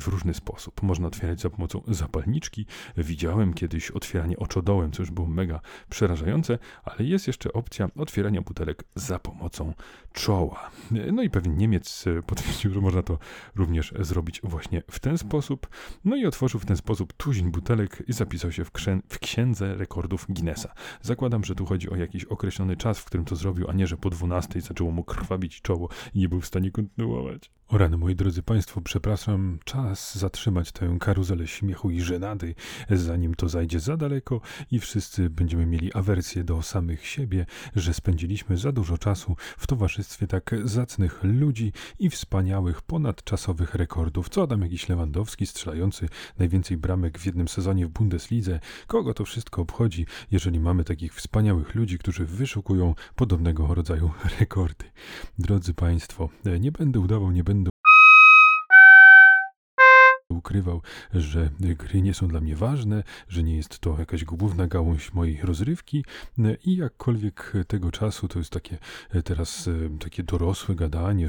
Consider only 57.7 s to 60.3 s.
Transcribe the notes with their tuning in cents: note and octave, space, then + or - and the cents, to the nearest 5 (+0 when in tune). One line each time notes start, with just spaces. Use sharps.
D#6 +30
G5 -35
C5 -5